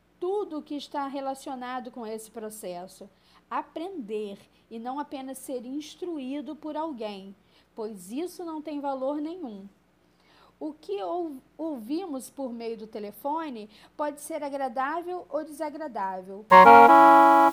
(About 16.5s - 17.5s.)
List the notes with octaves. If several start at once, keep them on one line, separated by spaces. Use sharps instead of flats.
F#3 C#5 A#5 C6
A#3 C#4 A#4
C#4 E4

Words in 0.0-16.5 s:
tudo o que está relacionado com esse processo. Aprender e não apenas ser instruído por alguém, pois isso não tem valor nenhum. O que ouvimos por meio do telefone pode ser agradável ou desagradável,